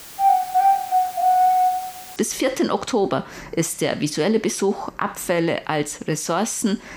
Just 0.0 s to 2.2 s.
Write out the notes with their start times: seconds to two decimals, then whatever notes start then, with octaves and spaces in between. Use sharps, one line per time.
0.19 G5
0.29 F#5
0.54 F#5
0.60 G5
0.91 F#5
1.17 F5
1.22 F#5